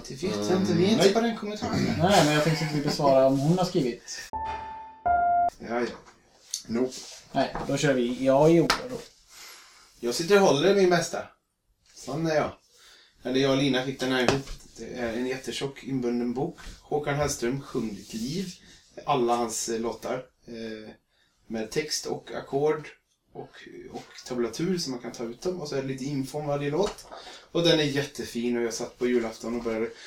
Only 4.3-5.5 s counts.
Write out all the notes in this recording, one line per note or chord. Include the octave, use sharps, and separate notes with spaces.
A5
F5